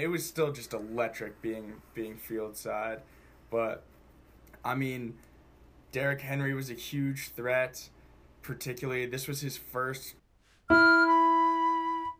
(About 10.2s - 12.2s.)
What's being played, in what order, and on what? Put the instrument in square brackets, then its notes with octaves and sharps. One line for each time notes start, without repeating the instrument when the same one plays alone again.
[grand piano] E4 [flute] F6
[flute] B5